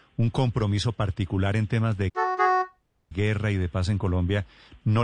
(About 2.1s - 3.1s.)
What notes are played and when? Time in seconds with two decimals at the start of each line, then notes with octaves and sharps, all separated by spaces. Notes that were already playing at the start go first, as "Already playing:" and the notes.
2.16 F#4 A4
2.38 F#4 G#4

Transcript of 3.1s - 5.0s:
guerra y de paz en Colombia, ¿no